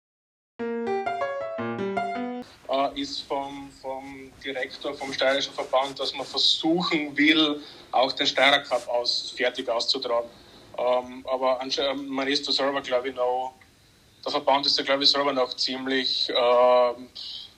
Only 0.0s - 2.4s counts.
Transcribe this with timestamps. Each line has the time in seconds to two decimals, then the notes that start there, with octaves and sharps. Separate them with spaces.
0.59 A#3
0.87 G4
1.06 F5
1.21 C#5
1.41 E5
1.58 A#2
1.79 G3
1.97 F5
2.15 B3